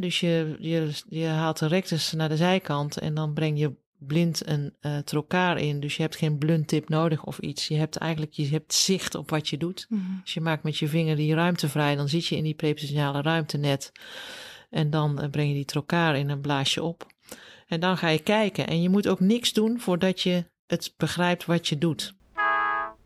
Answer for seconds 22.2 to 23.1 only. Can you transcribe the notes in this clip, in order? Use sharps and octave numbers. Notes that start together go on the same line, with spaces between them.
A3 E4 G#4